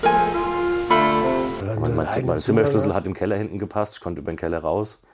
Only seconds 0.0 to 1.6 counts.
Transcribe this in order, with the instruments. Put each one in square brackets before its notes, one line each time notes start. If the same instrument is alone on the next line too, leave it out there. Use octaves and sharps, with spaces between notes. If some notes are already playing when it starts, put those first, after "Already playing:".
[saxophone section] F3 G#3 A3 [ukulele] A#4 G#5
[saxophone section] F4
[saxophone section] D3 A3 [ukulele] F4 B5
[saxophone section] C3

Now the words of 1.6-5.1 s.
Mein, mein, Zimmerschlüssel Zimmer hat im Keller hinten gepasst, ich konnte über den Keller raus.